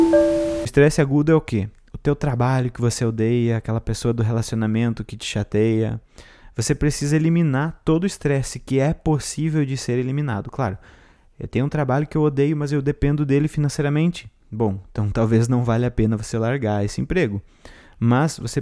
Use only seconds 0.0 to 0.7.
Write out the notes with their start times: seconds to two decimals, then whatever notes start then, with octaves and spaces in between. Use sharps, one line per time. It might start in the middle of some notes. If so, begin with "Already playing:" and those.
Already playing: E4
0.13 D5